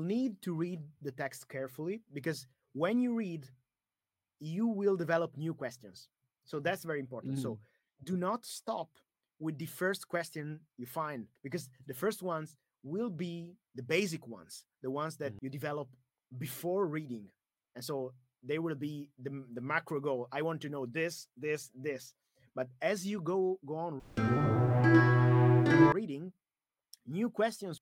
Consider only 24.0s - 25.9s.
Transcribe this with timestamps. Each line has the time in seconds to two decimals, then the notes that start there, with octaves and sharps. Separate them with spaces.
24.17 A2 C4
24.27 B2
24.37 D3
24.46 A2
24.55 B2
24.84 E4
24.94 F#4
25.66 D3 D4 E4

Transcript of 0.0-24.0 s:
need to read the text carefully because when you read you will develop new questions. So that's very important. So do not stop with the first question you find because the first ones will be the basic ones the ones that Mhm. you develop before reading. And so they will be the, the macro goal. I want to know this this this. But as you go go on